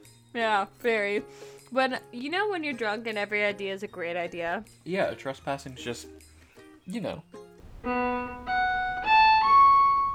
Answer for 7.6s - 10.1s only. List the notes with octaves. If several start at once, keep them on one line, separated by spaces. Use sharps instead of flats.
B3
F#5
A5
C#6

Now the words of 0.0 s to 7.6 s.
yeah, very. When you know when you're drunk and every idea is a great idea. yeah trespassing's just you know